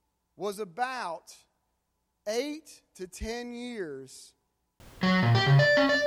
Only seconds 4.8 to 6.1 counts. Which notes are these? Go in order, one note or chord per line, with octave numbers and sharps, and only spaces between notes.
F#3
A#2
G4
C#3
D5
C#4
D5